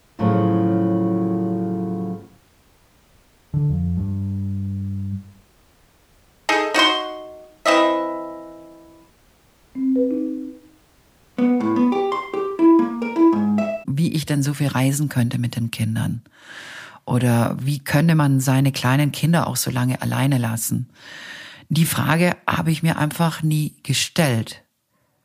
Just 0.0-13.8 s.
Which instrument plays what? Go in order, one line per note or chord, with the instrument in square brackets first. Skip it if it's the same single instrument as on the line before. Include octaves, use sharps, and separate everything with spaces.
[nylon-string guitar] F#2 A2 C#3 F3 F#3
[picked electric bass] D3
F2
G2
[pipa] D#4 G#4 A4
D#4 F#4 C#5 C6
E3 C4 D#5 E5
[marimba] C4
B4
D#4
[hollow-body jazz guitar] B3
A2
B3
G4
C6
G4
E4
A#3
A#4
E4
G#2
E5